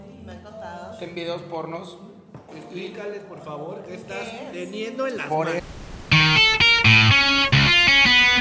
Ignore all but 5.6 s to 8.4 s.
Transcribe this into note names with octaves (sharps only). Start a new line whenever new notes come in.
D#3
A4
A#4
A2
C#4
C#2
F4
C#4
B3